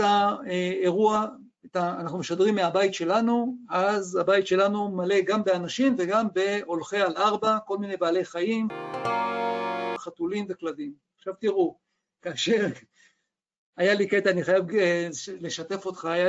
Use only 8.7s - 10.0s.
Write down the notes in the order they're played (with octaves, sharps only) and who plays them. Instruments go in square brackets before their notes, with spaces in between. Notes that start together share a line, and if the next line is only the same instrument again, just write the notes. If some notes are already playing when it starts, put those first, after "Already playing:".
Already playing: [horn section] C3 D#3 A#3 F4
[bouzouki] C4
[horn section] A#2 F#3 C#4 F4 [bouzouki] A#3